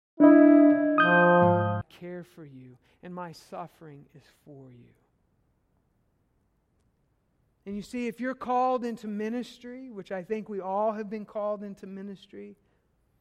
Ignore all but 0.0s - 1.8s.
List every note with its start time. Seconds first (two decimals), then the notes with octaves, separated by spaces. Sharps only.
0.20 D4 E4 D#5
0.98 F3 D#6 G6
1.42 G#2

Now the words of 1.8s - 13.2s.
care for you and my suffering is for you. And you see, if you're called into ministry, which I think we all have been called into ministry,